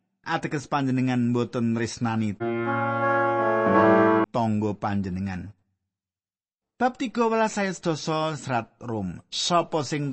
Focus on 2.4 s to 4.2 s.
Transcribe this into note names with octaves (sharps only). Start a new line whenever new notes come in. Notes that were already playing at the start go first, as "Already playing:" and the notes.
Already playing: A#2
C#4
C#5
A3
G2
A2 G3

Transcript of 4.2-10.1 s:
tangga panjenengan. Bab 13 saya dosa serat rum. Sopo sing